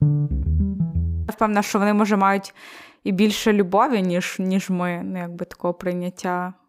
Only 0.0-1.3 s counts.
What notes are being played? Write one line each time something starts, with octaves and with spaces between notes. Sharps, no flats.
D3
C2
D#2
G3
E3
E2